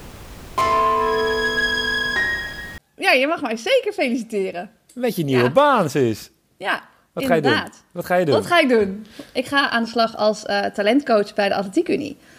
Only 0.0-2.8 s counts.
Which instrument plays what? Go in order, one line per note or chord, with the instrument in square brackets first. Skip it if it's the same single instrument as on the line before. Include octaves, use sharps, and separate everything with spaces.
[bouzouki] B3 E4 A4 [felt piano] C6
[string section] G#6
[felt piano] A#6